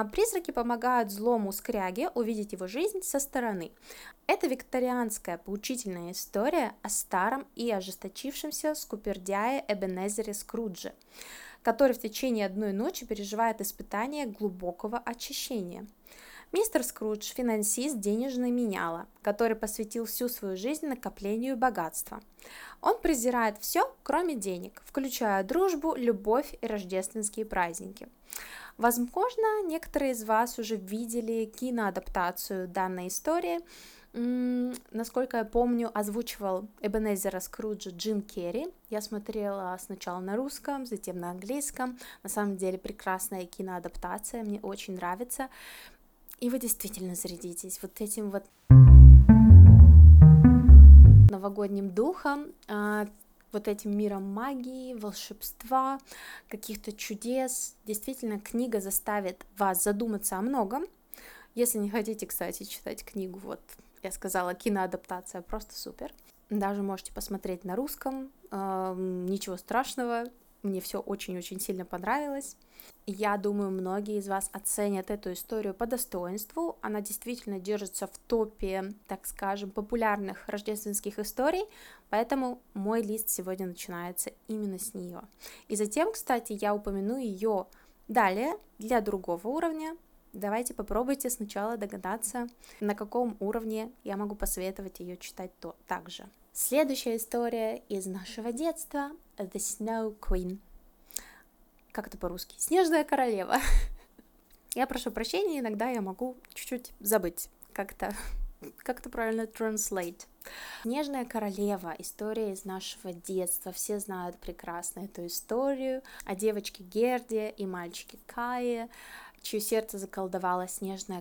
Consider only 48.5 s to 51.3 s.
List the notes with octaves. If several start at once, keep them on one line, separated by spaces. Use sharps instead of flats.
C3
C2
A3
F2
A1
D#2
D#3
B3
C#2
G#1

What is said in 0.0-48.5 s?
призраки помогают злому скряге увидеть его жизнь со стороны. Это викторианская поучительная история о старом и ожесточившемся скупердяе Эбенезере Скрудже, который в течение одной ночи переживает испытание глубокого очищения. Мистер Скрудж– финансист денежной меняла, который посвятил всю свою жизнь накоплению богатства. Он презирает все, кроме денег, включая дружбу, любовь и рождественские праздники. Возможно, некоторые из вас уже видели киноадаптацию данной истории. насколько я помню, озвучивал Эбенезера Скруджа Джим Керри. Я смотрела сначала на русском, затем на английском. На самом деле прекрасная киноадаптация, мне очень нравится и вы действительно зарядитесь вот этим вот